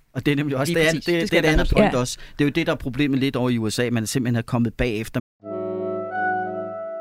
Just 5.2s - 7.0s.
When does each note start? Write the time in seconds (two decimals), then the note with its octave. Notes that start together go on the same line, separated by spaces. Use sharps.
5.42 G#2 F#3 E5
5.77 E5
6.12 G#2 F#3 F#5
6.46 E5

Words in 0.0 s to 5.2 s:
Og det er nemlig også Lige det, er, præcis. det, Det det, det, er andet point Ja. også. Det er jo det, der er problemet lidt over i USA. Man simpelthen er kommet bagefter.